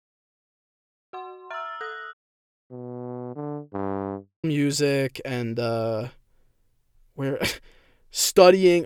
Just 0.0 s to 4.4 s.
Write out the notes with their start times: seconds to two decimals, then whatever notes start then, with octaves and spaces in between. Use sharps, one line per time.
1.13 F#4 F#5 C6
1.50 E5 A#5 E6 F6 A6
1.81 A4 D#6 F#6 A#6
2.71 B2
3.36 D3
3.73 G2